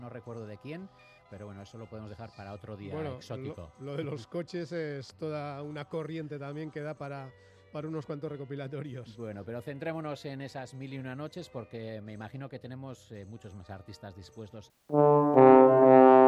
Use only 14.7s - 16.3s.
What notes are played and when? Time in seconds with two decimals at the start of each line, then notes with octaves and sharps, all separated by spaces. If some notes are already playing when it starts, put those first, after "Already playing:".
14.92 D3
15.35 C3
15.80 C3